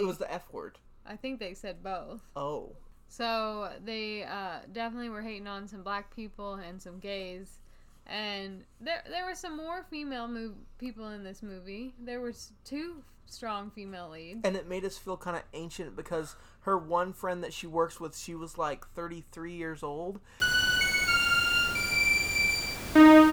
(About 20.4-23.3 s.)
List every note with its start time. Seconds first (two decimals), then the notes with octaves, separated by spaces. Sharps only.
20.42 F#6
20.81 C#7
21.08 F6
21.75 D7
22.95 D#4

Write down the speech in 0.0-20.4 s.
No, it was the F word. I think they said both. Oh. So they uh, definitely were hating on some black people and some gays, and there there were some more female people in this movie. There was two strong female leads. And it made us feel kind of ancient because her one friend that she works with, she was like 33 years old,